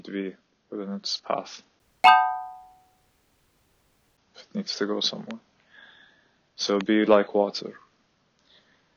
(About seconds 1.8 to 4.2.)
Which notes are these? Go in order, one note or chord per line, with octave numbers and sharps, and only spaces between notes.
F#5 A5 B5 D#6 G6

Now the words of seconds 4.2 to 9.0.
if it needs to go somewhere. So be like water.